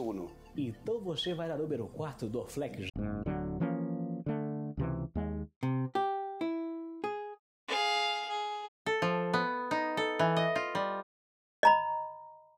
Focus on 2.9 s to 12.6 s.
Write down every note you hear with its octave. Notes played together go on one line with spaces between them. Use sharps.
F#1 G#2
D1 D3 F#3
E3 F3 A#3 C#4
D3 A3
C#2 C3 E3
D#2 G#3
C3
G4
E4
G#4
G#4 F5
G#4
A4
F3
B3
D#4
A4
E3
D#5
F4
G3
D#5 A#5 B5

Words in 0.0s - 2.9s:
Uno. Então você vai na número 4, Dorflex